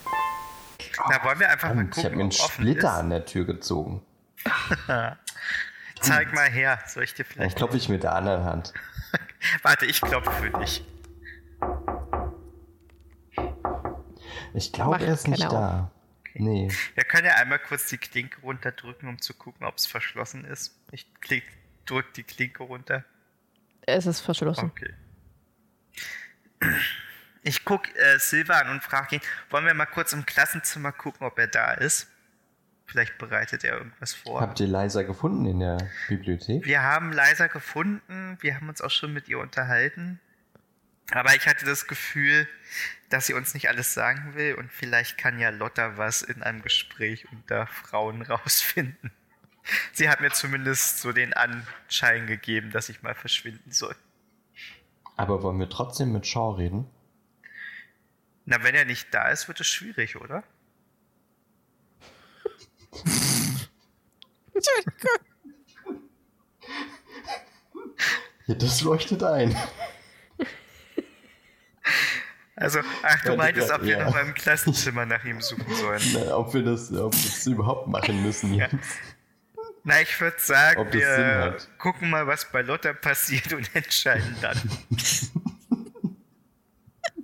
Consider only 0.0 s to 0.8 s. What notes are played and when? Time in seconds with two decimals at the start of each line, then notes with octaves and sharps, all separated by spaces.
0.06 C6
0.13 A5
0.19 C6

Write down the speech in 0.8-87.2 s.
Da wollen wir einfach mal Verdammt, ich habe gucken, mir einen Splitter ist. an der Tür gezogen. Zeig mal her. Soll ich dir Dann vielleicht... klopfe ich mit der anderen Hand. Warte, ich klopfe für dich. Ich glaube, er ist nicht keiner da. Nee. Wir können ja einmal kurz die Klinke runterdrücken, um zu gucken, ob es verschlossen ist. Ich klick, drück die Klinke runter. Es ist verschlossen. Okay. Ich guck äh, Silva an und frage ihn, wollen wir mal kurz im Klassenzimmer gucken, ob er da ist? Vielleicht bereitet er irgendwas vor. Habt ihr Liza gefunden in der Bibliothek? Wir haben Liza gefunden, wir haben uns auch schon mit ihr unterhalten. Aber ich hatte das Gefühl, dass sie uns nicht alles sagen will und vielleicht kann ja Lotta was in einem Gespräch unter Frauen rausfinden. Sie hat mir zumindest so den Anschein gegeben, dass ich mal verschwinden soll. Aber wollen wir trotzdem mit Shaw reden? Na, wenn er nicht da ist, wird es schwierig, oder? Ja, das leuchtet ein. Also, ach, du Ja, meintest, ob wir ja. noch mal im Klassenzimmer nach ihm suchen sollen. Na, ob wir das, ob wir das überhaupt machen müssen Ja. jetzt. Na, ich würde sagen, wir gucken mal, was bei Lotta passiert und entscheiden dann.